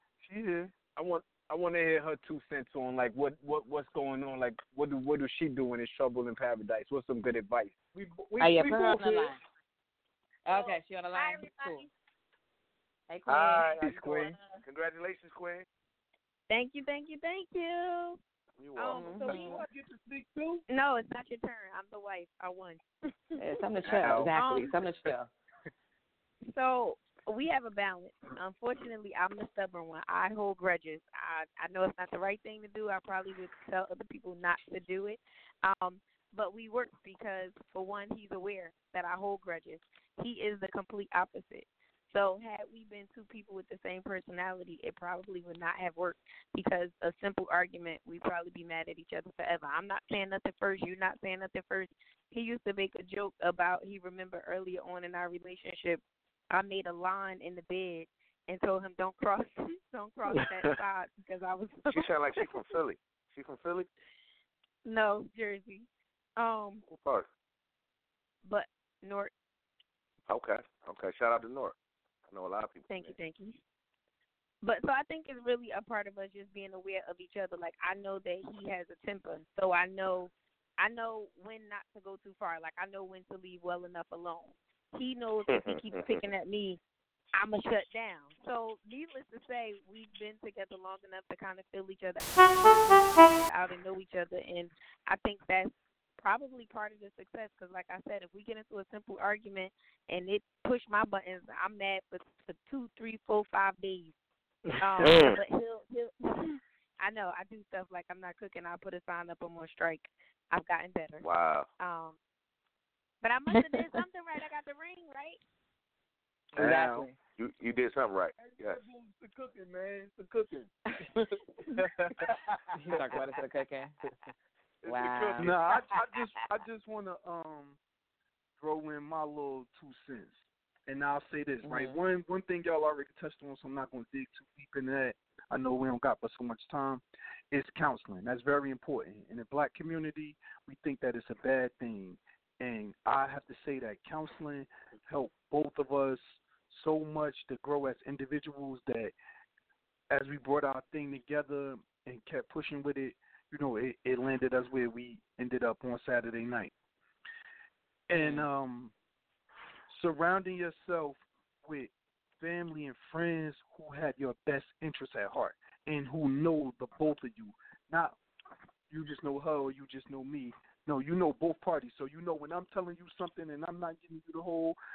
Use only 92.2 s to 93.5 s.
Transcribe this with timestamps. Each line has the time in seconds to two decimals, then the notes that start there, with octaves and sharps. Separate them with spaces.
92.38 F#4
92.65 A4
92.90 G4
93.17 E4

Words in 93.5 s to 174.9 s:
out and know each other, and I think that's probably part of the success. Because like I said, if we get into a simple argument and it push my buttons, I'm mad for for two, three, four, five days. Um, but he'll he'll. I know I do stuff like I'm not cooking. I'll put a sign up. I'm on strike. I've gotten better. Wow. Um, but I must have did something right. I got the ring right. Exactly. You you did something right. Yes. It's the cooking, man. It's the cooking. You talk about it to the cooking. It's the Wow. cooking. No, I, I just I just want to um throw in my little two cents, and I'll say this right. Mhm. One one thing y'all already touched on, so I'm not going to dig too deep into that. I know we don't got but so much time. It's counseling. That's very important. In the black community, we think that it's a bad thing, and I have to say that counseling helped both of us so much to grow as individuals that as we brought our thing together and kept pushing with it, you know, it, it landed us where we ended up on Saturday night. And um surrounding yourself with family and friends who have your best interests at heart and who know the both of you. Not you just know her or you just know me. No, you know both parties. So you know when I'm telling you something and I'm not giving you the whole,